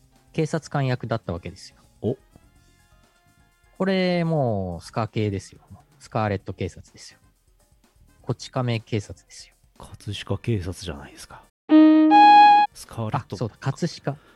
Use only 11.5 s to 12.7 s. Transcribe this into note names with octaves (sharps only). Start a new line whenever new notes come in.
D#4
G#5